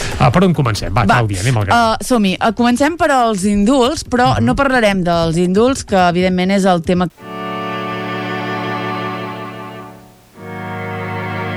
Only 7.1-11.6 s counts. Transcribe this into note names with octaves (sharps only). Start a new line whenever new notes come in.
A#2 F#3 A3 D4
G#2 D#3 F#3 A#3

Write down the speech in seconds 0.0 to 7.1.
Uh, per on comencem? Va, Va, Clàudia, anem al gra. Uh, Som-hi. Uh, comencem per als indults, però no parlarem dels indults, que evidentment és el tema